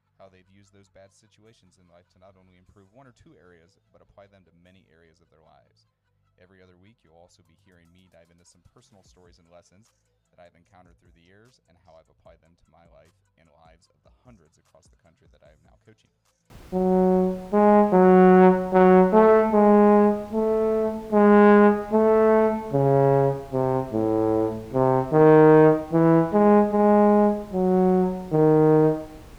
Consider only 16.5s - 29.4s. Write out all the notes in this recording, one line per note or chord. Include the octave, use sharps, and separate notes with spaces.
F#3
G#3
F#3
F#3
A3
G#3
A3
G#3
A3
C#3
C3
A2
C3
D#3
E3
G#3
G#3
F#3
D#3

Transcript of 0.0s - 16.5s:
how they've used those bad situations in life to not only improve one or two areas, but apply them to many areas of their lives. Every other week, you'll also be hearing me dive into some personal stories and lessons that I've encountered through the years and how I've applied them to my life and lives of the hundreds across the country that I am now coaching.